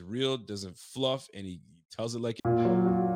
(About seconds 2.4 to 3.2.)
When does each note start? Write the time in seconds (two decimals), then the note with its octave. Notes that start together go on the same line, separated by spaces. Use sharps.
2.45 A#2
2.65 F#3
2.86 F#4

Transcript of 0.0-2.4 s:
real, doesn't fluff, and he, tells it like